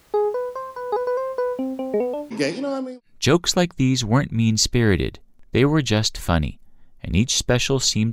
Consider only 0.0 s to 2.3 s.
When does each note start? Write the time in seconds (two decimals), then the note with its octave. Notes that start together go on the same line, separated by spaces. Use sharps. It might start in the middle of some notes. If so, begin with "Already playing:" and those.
0.14 G#4
0.34 B4
0.55 C5
0.76 B4
0.92 G#4
0.96 B4
1.07 B4
1.17 C5
1.38 B4
1.59 C4
1.79 C4
1.94 G#3
2.00 B3
2.13 D4